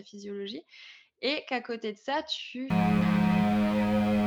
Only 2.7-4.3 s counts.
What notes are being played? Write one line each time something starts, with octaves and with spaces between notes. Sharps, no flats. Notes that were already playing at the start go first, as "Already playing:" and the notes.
Already playing: G#2 F3
G#2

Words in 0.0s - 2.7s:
physiologie. Et qu'à côté de ça, tu